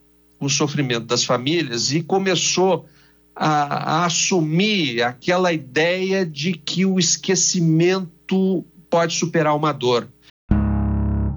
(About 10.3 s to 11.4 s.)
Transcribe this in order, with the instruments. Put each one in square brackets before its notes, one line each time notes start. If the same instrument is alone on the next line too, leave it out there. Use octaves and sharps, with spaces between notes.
[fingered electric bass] C#2 G#2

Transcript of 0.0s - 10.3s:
com o sofrimento das famílias e começou a, a assumir aquela ideia de que o esquecimento pode superar uma dor.